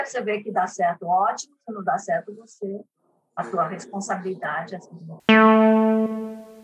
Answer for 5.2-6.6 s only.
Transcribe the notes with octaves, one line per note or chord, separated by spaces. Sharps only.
A3